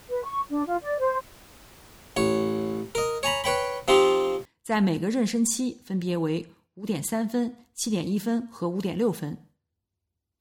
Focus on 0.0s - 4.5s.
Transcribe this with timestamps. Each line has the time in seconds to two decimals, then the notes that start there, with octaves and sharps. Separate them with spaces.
0.10 B4
0.24 C#6
0.49 D4
0.67 F4
0.82 D5
0.99 C5
2.17 A1 C#5
2.95 A#4 D#5
3.23 C#5 G#5 A#5 B5
3.44 B4 C#5 G5 B5
3.88 F3 C4 D#4 F4 G4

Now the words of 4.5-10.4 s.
在每个妊娠期分别为五点三分、七点一分和五点六分。